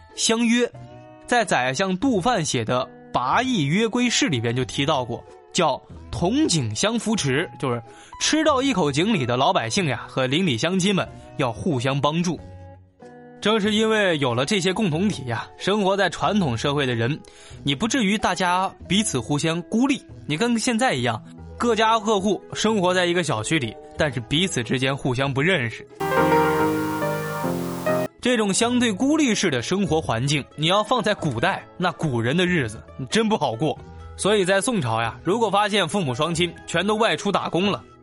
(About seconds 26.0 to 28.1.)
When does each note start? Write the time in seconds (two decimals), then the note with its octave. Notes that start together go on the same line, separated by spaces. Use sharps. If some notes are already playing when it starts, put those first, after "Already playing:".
Already playing: F2 D#3 G4
26.11 C5
26.17 F2 D#3 A#4
26.32 A#4
26.45 A#4
26.59 G#2 D#3 A#4
27.01 G#2 D#3 D5
27.44 F2 C3 F3
27.86 C3 F3 D#5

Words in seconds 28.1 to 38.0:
这种相对孤立式的生活环境，你要放在古代，那古人的日子真不好过。所以在宋朝呀，如果发现父母双亲全都外出打工了，